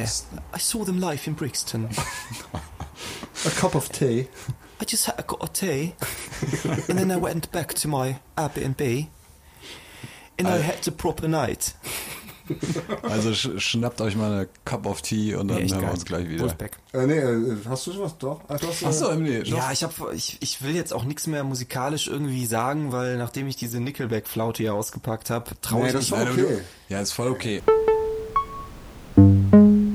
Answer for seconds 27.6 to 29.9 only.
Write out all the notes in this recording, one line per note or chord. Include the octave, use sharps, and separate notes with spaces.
A4
A4
C#6
G2
G#3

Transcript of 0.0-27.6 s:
Brixton. I saw them live in Brixton. A cup of tea. I just had a got a tea, and then I went back to my Airbnb, and I had a proper night. Also sch schnappt euch mal eine Cup of Tea und dann Nee, hören wir uns gleich wieder. Wolfpack. Äh, nee, äh, hast du schon was? Doch. Ach, du hast, äh, Achso, Emily. Ja, ich hab, ich, ich will jetzt auch nichts mehr musikalisch irgendwie sagen, weil nachdem ich diese Nickelback-Flaute hier ausgepackt habe, traue Nee, ich mich okay. du, ja, ist voll okay.